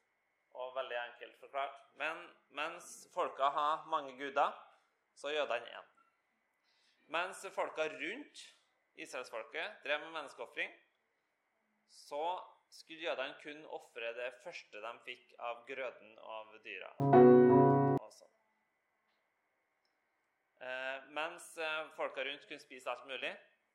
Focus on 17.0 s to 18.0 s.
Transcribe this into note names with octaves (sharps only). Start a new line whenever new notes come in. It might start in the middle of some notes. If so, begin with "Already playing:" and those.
Already playing: C#3
B3 F#4
C#3